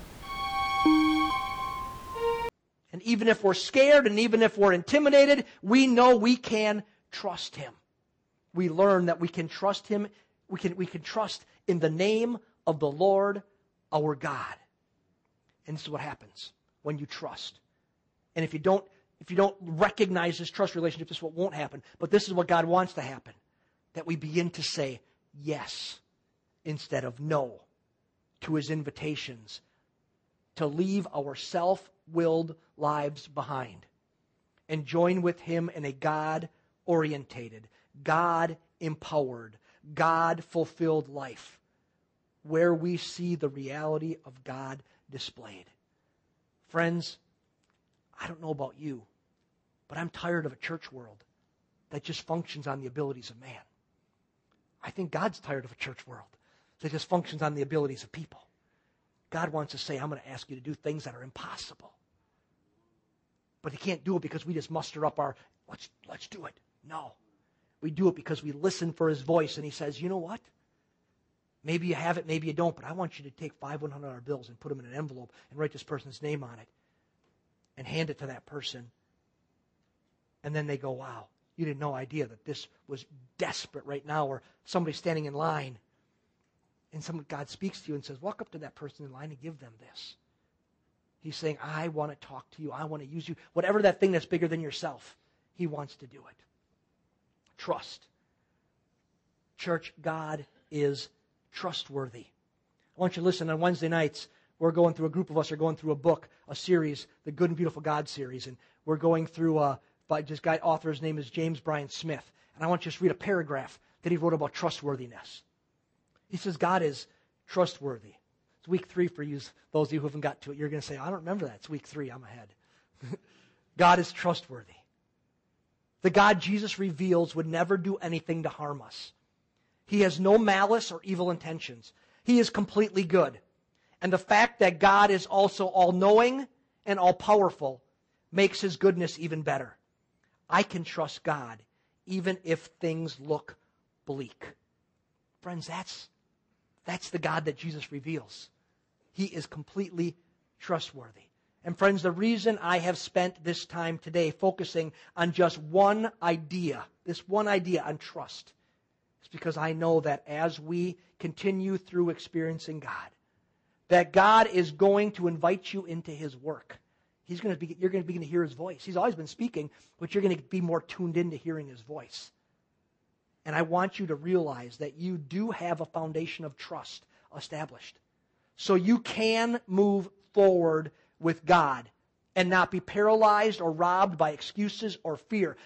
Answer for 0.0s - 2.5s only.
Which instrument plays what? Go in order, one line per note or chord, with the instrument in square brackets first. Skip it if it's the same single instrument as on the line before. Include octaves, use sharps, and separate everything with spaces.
[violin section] G5 C#6
[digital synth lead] D#4
C6
[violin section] A#4